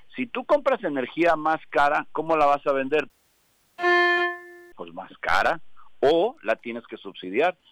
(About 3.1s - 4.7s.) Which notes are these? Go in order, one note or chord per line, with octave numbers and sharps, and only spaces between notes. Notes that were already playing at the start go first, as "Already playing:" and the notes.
F4